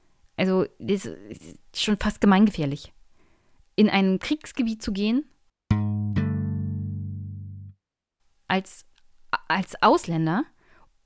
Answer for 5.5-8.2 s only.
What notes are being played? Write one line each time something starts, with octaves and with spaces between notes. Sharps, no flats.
G#2
G2 D3 A3